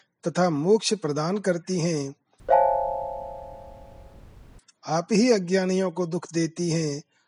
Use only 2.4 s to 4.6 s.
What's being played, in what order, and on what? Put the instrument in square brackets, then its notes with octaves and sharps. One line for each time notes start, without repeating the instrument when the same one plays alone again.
[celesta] C5 C#5 E5 F5 G#5 A5